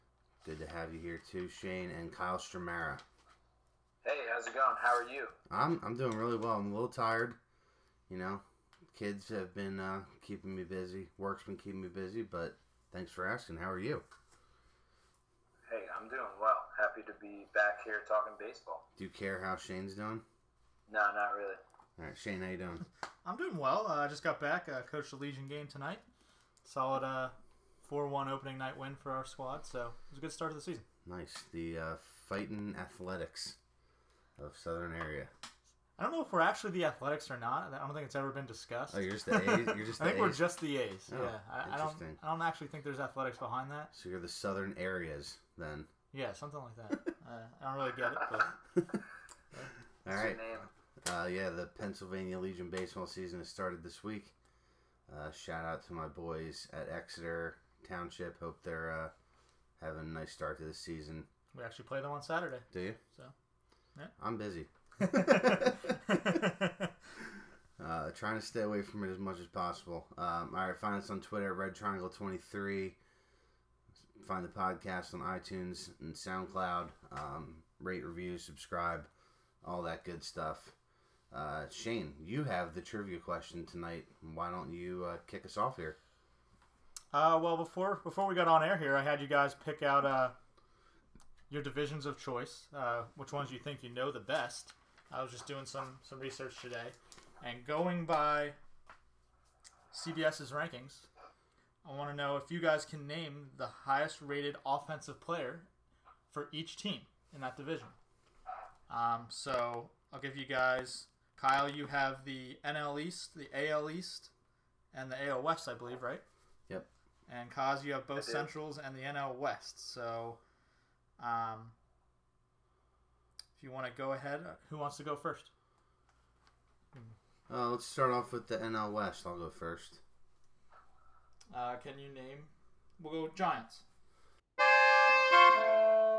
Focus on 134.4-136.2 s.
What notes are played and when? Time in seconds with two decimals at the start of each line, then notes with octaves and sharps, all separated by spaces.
134.59 C5 D5 G#5
135.32 F4 C6 C#6
135.55 A3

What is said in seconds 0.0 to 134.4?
Good to have you here too, Shane, and Kyle Stramera. Hey, how's it going? How are you? I'm I'm doing really well. I'm a little tired, you know. Kids have been uh, keeping me busy. Work's been keeping me busy, but thanks for asking. How are you? Hey, I'm doing well. Happy to be back here talking baseball. Do you care how Shane's doing? No, not really. All right, Shane, how you doing? I'm doing well. Uh, I just got back. Uh, coached the Legion game tonight. Solid uh, 4-1 opening night win for our squad. So it was a good start to the season. Nice. The uh, fighting athletics of Southern area. I don't know if we're actually the Athletics or not. I don't think it's ever been discussed. Oh, you're just the A's. You're just I the think we're just the A's. Oh, yeah, I, I don't. I don't actually think there's athletics behind that. So you're the Southern areas then. Yeah, something like that. uh, I don't really get it, but All What's your name? Uh, yeah, the Pennsylvania Legion baseball season has started this week. Uh, shout out to my boys at Exeter Township. Hope they're uh, having a nice start to the season. we actually play them on Saturday. Do you? So, yeah. I'm busy. Uh, trying to stay away from it as much as possible. Um, all right, find us on Twitter, Red Triangle Twenty Three. Find the podcast on iTunes and SoundCloud. Um, rate, review, subscribe, all that good stuff. Uh, Shane, you have the trivia question tonight. Why don't you uh, kick us off here? Uh, well, before before we got on air here, I had you guys pick out uh, your divisions of choice, uh, which ones you think you know the best. I was just doing some some research today, and going by CBS's rankings, I want to know if you guys can name the highest rated offensive player for each team in that division. Um, so I'll give you guys. Kyle, you have the NL East, the AL East, and the AL West, I believe, right? Yep. And Kaz, you have both. Centrals and the NL West. So, um, if you want to go ahead, uh, who wants to go first? Uh, let's start off with the NL West. I'll go first. Uh, can you name? We'll go Giants.